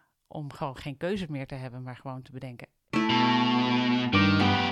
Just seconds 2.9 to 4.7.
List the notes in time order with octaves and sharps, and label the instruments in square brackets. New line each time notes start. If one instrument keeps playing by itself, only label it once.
[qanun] A3 E4
[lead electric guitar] B2
[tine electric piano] G2 D6 [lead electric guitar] D#3
[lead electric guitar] F#2 G4 [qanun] B3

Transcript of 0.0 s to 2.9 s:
om gewoon geen keuze meer te hebben, maar gewoon te bedenken.